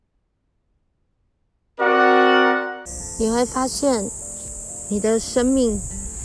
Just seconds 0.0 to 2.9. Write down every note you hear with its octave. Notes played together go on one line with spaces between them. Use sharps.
C4 F#4 A#4 D5 F#5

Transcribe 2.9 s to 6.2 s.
你会发现，你的生命